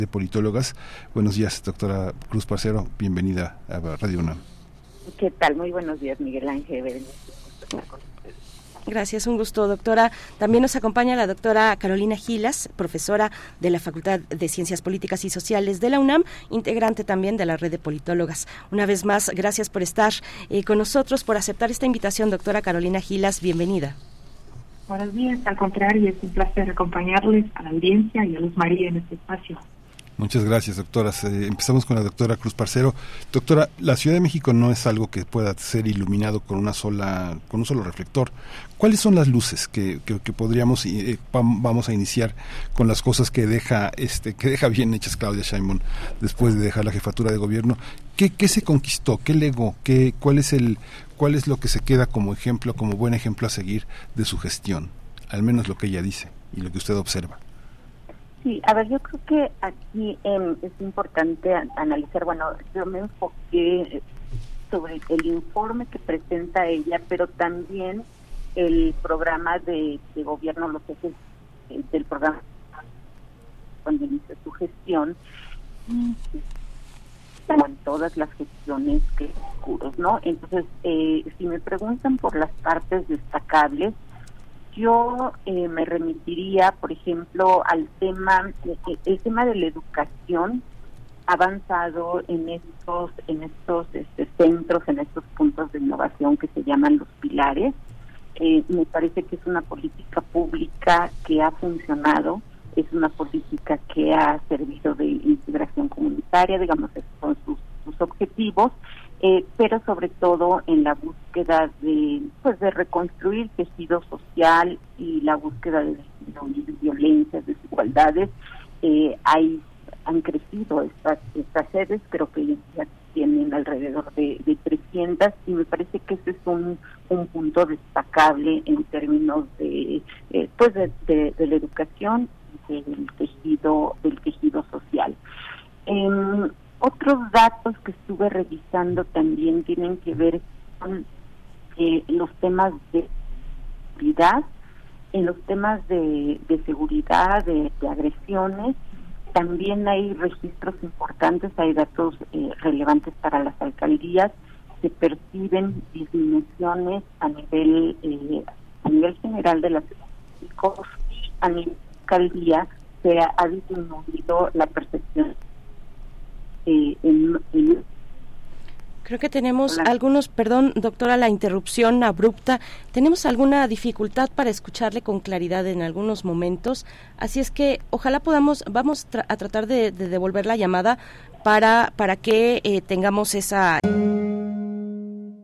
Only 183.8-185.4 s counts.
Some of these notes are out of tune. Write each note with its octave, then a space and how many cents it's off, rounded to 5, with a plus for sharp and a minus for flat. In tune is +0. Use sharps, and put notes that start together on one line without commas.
G#3 +0 F5 +0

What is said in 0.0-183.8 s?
de politólogas Buenos días, doctora Cruz Parcero. Bienvenida a Radio UNAM. ¿Qué tal? Muy buenos días, Miguel Ángel. Gracias, un gusto, doctora. También nos acompaña la doctora Carolina Gilas, profesora de la Facultad de Ciencias Políticas y Sociales de la UNAM, integrante también de la red de politólogas. Una vez más, gracias por estar eh, con nosotros, por aceptar esta invitación, doctora Carolina Gilas. Bienvenida. Buenos días, al contrario, es un placer acompañarles a la audiencia y a Luz María en este espacio. Muchas gracias, doctora. empezamos con la doctora Cruz Parcero. Doctora, la Ciudad de México no es algo que pueda ser iluminado con una sola, con un solo reflector. ¿Cuáles son las luces que, que, podríamos eh, vamos a iniciar con las cosas que deja este que deja bien hechas Claudia Sheinbaum después de dejar la jefatura de gobierno? ¿Qué, qué se conquistó? ¿Qué legó? ¿Qué, cuál es el cuál es lo que se queda como ejemplo, como buen ejemplo a seguir de su gestión? Al menos lo que ella dice y lo que usted observa. Sí, a ver, yo creo que aquí em, es importante analizar, bueno, yo me enfoqué sobre el informe que presenta ella, pero también el programa de, gobierno, los ejes eh, del programa cuando inicia su gestión, como en todas las gestiones que oscuros, ¿no? Entonces, eh, si me preguntan por las partes destacables, yo eh, me remitiría, por ejemplo, al tema, eh, el tema de la educación avanzado en estos, en estos este, centros, en estos puntos de innovación que se llaman los pilares. Eh, me parece que es una política pública que ha funcionado, es una política que ha servido de integración comunitaria, digamos, son sus, sus objetivos, eh, pero sobre todo en la búsqueda de pues de reconstruir tejido social y la búsqueda de disminuir violencias, desigualdades. Eh, hay han crecido estas estas sedes, creo que ya tienen alrededor de, de 300 y me parece que ese es un, un punto destacable en términos de eh, pues de, de, la educación y del tejido del tejido social. Eh, otros datos que estuve revisando también tienen que ver con eh, los temas de seguridad, en los temas de, seguridad, de, agresiones, también hay registros importantes, hay datos eh, relevantes para las alcaldías, se perciben disminuciones a nivel eh, a nivel general de las a nivel alcaldía se ha disminuido la percepción eh, Creo que tenemos algunos, perdón, doctora, la interrupción abrupta. Tenemos alguna dificultad para escucharle con claridad en algunos momentos. Así es que ojalá podamos, vamos a tratar de, devolver la llamada. Para, para que eh, tengamos esa,